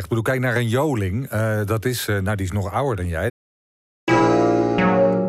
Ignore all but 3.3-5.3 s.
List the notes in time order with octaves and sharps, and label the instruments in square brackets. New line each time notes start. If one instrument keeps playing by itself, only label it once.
[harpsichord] A#1 A#2 [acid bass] E4
[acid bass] F#3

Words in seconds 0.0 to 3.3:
Ik bedoel, kijk naar een Joling. Uh, dat is, uh, nou, die is nog ouder dan jij.